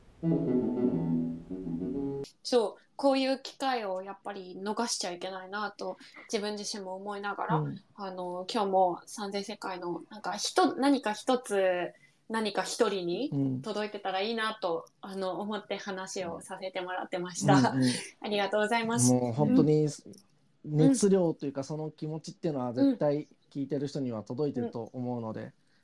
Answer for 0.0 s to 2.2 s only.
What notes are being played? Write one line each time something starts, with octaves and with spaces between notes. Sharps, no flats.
E3
C#3
B2
A2
B2
F#2
E2
F#2
E2
F#2
C#3